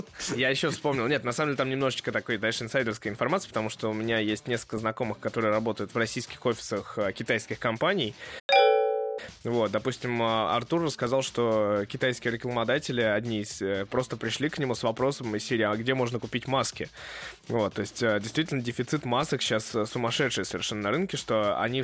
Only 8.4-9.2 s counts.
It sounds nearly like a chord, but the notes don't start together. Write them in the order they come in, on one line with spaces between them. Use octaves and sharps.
C#5 G5 B4 A4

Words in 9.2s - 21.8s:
Вот, допустим, э, Артур рассказал, что китайские рекламодатели одни из просто пришли к нему с вопросом из серии, а где можно купить маски. Вот, то есть э, действительно дефицит масок сейчас э, сумасшедший совершенно на рынке, что они